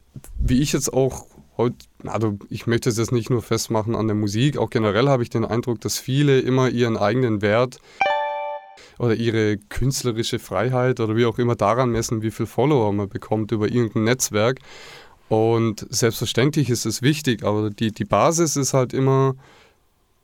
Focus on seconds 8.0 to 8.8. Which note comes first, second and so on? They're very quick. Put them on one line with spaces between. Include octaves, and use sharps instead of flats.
G5 D5 A5